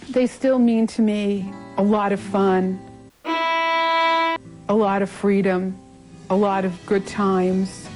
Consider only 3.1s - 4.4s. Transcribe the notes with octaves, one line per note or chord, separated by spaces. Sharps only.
E4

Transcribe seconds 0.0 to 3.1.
They still mean to me a lot of fun,